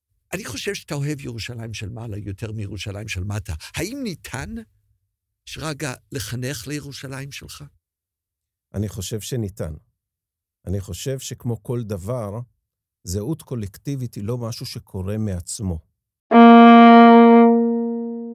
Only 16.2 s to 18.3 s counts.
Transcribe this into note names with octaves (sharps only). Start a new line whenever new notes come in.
A#3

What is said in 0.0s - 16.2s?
אני חושב שאתה אוהב ירושלים של מעלה יותר מירושלים של מטה. האם ניתן, שרגע, לחנך לירושלים שלך? אני חושב שניתן. אני חושב שכמו כל דבר, זהות קולקטיבית היא לא משהו שקורה מעצמו.